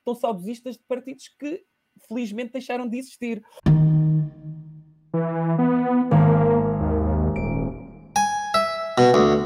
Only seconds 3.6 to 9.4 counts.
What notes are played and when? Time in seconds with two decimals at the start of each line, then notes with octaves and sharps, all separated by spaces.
3.66 D#3
5.14 E3
5.59 B3
6.11 G#1 A#3
6.80 D#2
7.36 D#1 D7
8.16 G#5
8.54 E5
8.98 B2
9.14 D2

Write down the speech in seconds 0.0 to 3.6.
estão saudosistas de partidos que felizmente deixaram de existir